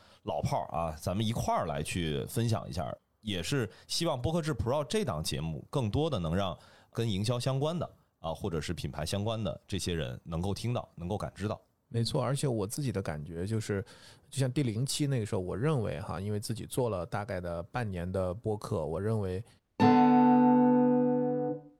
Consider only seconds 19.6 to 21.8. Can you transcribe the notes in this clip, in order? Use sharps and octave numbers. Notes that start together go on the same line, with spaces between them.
D3 B3 A5